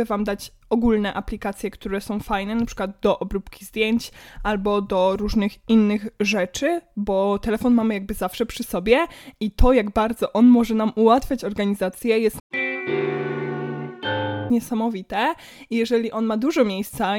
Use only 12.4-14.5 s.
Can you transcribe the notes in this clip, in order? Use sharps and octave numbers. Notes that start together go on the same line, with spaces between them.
C4 F#4 B6 D7
D3 A#3 F4 G4 B4
G#2 D4 A4 C5 F#6 G6 G7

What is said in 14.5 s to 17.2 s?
niesamowite. I jeżeli on ma dużo miejsca